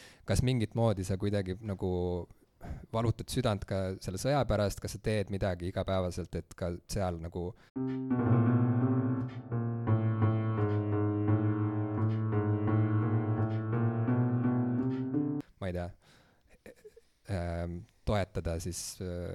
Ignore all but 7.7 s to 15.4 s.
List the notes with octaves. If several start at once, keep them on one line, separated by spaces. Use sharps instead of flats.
C3
B2
A#2
A2
A#2
B2
C3
A#2
A2
A2
G#2
G#2
A2
A2
G#2
A2
A#2
A2
A#2
B2
B2
C3
D3